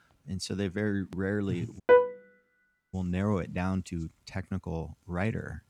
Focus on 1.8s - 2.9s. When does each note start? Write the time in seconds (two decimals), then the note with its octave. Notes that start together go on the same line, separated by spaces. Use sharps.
1.89 B4